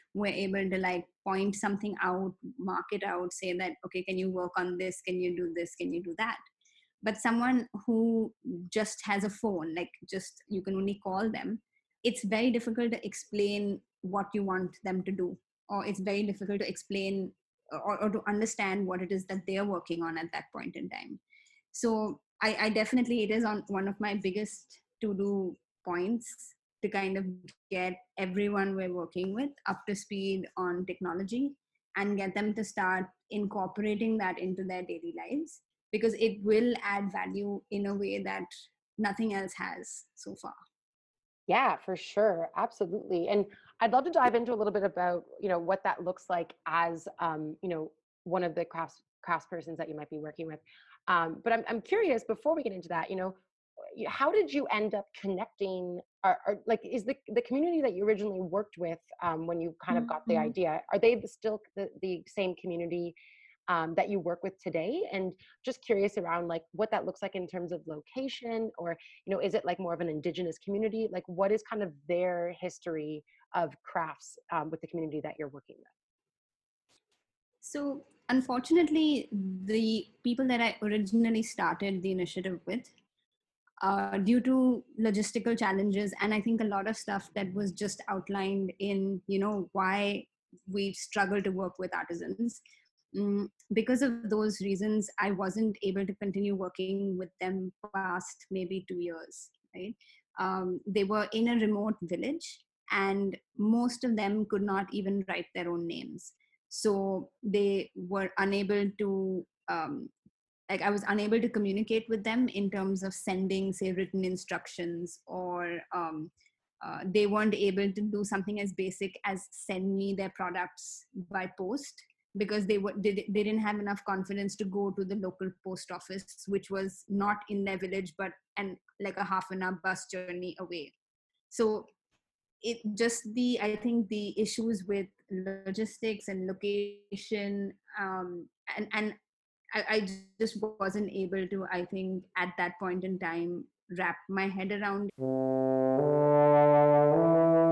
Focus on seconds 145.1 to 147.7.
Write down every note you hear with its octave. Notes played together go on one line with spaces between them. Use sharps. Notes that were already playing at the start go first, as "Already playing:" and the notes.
C3
D3
E3